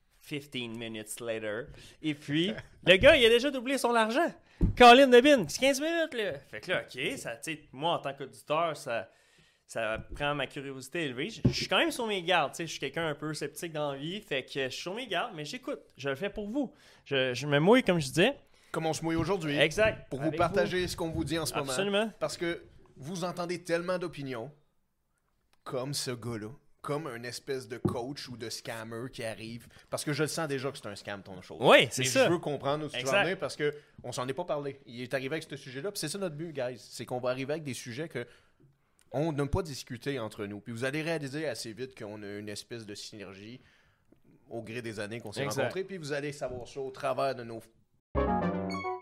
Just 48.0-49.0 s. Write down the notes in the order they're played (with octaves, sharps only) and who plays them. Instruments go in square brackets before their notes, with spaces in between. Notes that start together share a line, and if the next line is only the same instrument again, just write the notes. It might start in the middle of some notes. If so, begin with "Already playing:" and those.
[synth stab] C2 C4 [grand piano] D4 G#4 C#5
[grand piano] F#2 [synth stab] A#3 [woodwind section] D#5 F5 G#5
[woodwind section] G2 [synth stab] F3 D5
[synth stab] D4
C#6 C#7
[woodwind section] F#4 B5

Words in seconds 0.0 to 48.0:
15 minutes later. Et puis, le gars, il a déjà doublé son argent. Colin de Bin, c'est 15 minutes, là. Fait que là, OK, ça, moi, en tant qu'auditeur, ça, ça prend ma curiosité élevée. Je, suis quand même sur mes gardes, tu sais, je suis quelqu'un un peu sceptique dans la vie, fait que je suis sur mes gardes, mais j'écoute, je le fais pour vous. Je, je me mouille, comme je disais. Comme on se mouille aujourd'hui, Exact. pour vous partager ce qu'on vous dit en ce moment. Absolument. Parce que vous entendez tellement d'opinions, comme ce gars-là, comme un espèce de coach ou de scammer qui arrive. Parce que je le sens déjà que c'est un scam, ton chose. Oui, c'est ça. je veux comprendre où tu en parce que on s'en est pas parlé. Il est arrivé avec ce sujet-là, puis c'est ça notre but, guys. C'est qu'on va arriver avec des sujets que on n'a pas discuté entre nous. Puis vous allez réaliser assez vite qu'on a une espèce de synergie au gré des années qu'on s'est rencontrés. Puis vous allez savoir ça au travers de nos